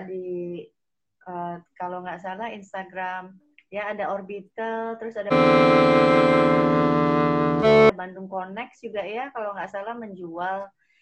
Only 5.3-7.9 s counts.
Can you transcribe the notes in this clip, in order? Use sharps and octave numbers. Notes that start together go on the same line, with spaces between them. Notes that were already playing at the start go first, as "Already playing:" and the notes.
Already playing: E2 D3 C4
D2 D3 A3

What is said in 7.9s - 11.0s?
Bandung Connect juga ya kalau nggak salah menjual